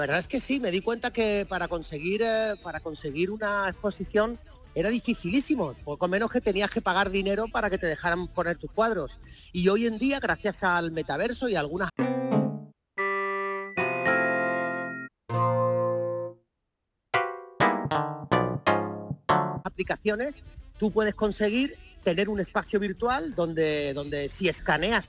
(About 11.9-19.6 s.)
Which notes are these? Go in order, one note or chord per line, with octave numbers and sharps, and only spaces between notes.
C3 B3 C4
D3 G#3 A3
G3 B6
C3 F3 B3 F#4 D#7
A3 C4 E4 F6 A#6
A#2 F3
F#4 G4 B4 C5 F5 G5
G3 G#3 A#3 B3 D#4 E4
D3 D#3
B1 F3 B3 D5
G#2 F3 C#4 F4 D#5
D3 F3 F#3 A3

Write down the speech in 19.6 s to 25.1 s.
aplicaciones, tú puedes conseguir tener un espacio virtual donde, donde si escaneas